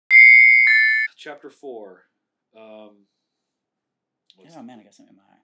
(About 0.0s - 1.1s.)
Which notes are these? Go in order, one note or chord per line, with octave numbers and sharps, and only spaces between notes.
C7 C#7
A6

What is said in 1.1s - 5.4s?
Chapter four. Um, what's Oh man, I got something in my eye.